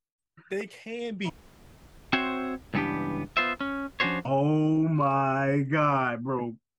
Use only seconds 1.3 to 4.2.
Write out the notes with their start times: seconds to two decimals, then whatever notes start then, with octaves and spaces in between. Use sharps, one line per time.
2.13 C4 F#4 C5 C#5 E5
2.74 C#2 G2 E3 B3 D4 G4
3.37 B3 F4 C5 E5
3.61 C#4
4.00 F3 C#4 D4 F#4 C5 C#5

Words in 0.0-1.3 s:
They can be.